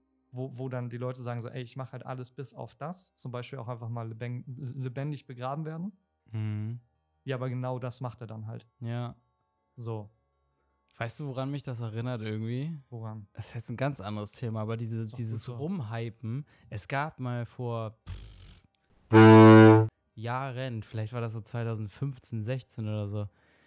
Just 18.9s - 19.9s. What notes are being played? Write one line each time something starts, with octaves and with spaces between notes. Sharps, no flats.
A2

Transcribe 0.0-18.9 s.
wo, wo dann die Leute sagen so, ey, ich mache halt alles bis auf das. Zum Beispiel auch einfach mal lebendig, lebendig begraben werden. mhm. Ja, aber genau das macht er dann halt. Ja. So, Weißt du, woran mich das erinnert irgendwie? woran? Das ist jetzt ein ganz anderes Thema, aber diese, dieses so. Rumhypen, es gab mal vor pff,